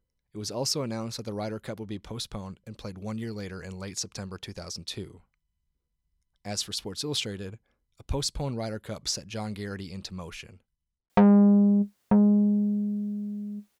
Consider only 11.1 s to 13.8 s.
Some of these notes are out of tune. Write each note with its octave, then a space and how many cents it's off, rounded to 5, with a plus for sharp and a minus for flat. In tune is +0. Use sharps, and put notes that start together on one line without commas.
G#3 -40
G#3 -10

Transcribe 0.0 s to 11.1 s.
it was also announced that the Ryder Cup would be postponed and played one year later in late September 2002. As for Sports Illustrated, a postponed Ryder Cup set John Garrity into motion.